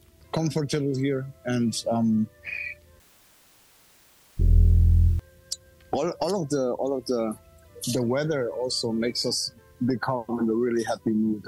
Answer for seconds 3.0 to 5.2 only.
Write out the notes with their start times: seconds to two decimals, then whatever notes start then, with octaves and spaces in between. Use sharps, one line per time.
4.39 E1